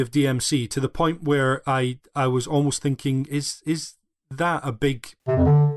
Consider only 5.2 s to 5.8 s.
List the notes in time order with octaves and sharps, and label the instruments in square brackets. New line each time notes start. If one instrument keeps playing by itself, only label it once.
[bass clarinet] C3
F2
D3